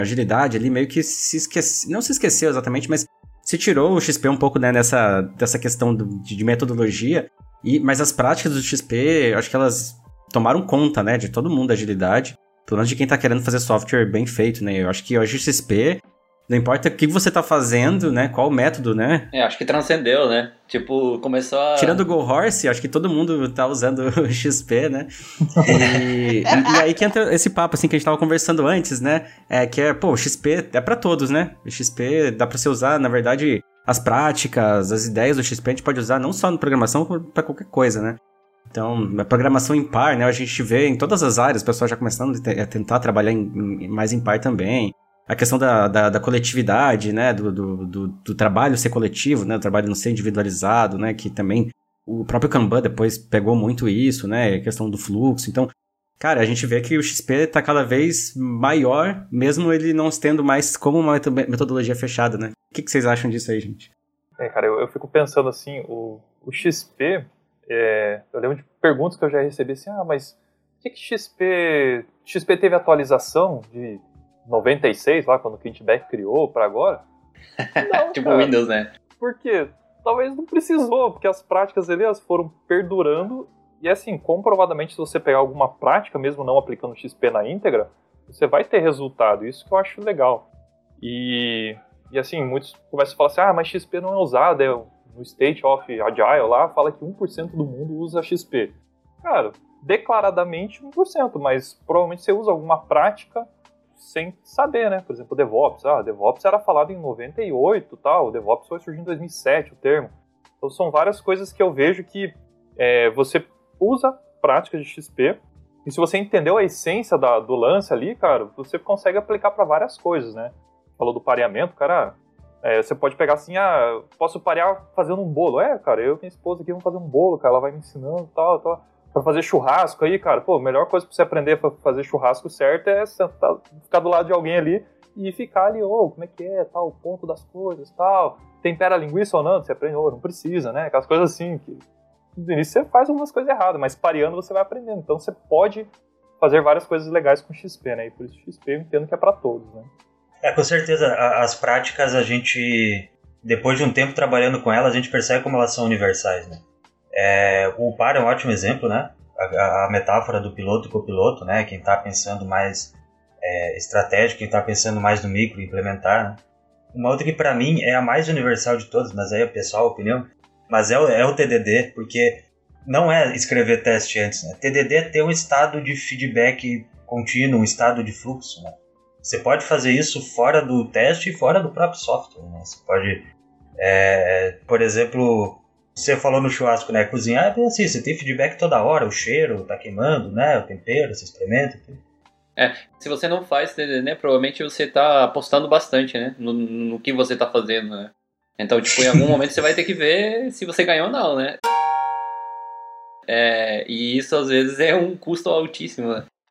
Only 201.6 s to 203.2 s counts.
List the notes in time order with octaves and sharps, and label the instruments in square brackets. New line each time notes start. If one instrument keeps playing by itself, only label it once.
[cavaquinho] A#4 C#5 G5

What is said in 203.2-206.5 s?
É, e isso às vezes é um custo altíssimo, né?